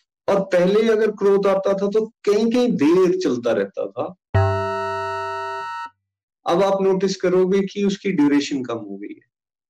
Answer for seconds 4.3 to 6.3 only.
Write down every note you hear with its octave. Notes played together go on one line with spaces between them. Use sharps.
G2 G4 E5 A#5 E6 F#6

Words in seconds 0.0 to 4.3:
और पहले अगर क्रोध आता था तो कहीं कहीं देर चलता रहता था।